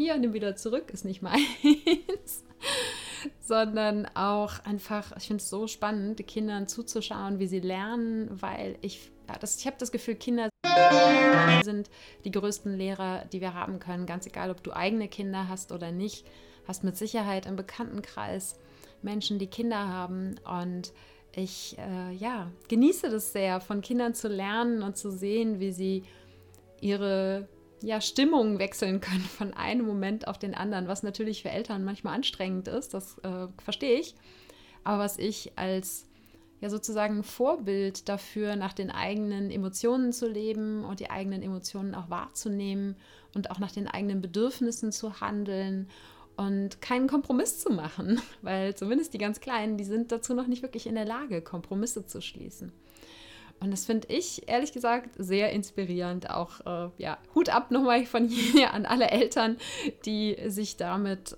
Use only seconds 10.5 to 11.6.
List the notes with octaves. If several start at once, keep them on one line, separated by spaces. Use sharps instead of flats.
F4
C5
D4
C4
E3
B3